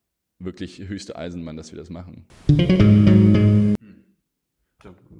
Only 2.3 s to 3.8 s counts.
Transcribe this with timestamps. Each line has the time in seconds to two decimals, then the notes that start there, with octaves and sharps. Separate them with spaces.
2.49 D3
2.59 F3
2.69 F#3
2.80 G#2 G#3
3.07 G#2 F#3
3.34 G#2 G#3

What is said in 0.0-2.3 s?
wirklich höchste Eisenbahn, dass wir das machen.